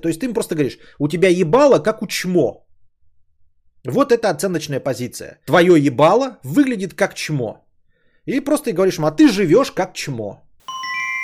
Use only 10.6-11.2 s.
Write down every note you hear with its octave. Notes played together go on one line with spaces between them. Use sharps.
C6
B6
D7
C7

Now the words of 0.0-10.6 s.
То есть ты им просто говоришь, у тебя ебало как у чмо. Вот это оценочная позиция. Твое ебало выглядит как чмо. И просто говоришь ему, а ты живешь как чмо.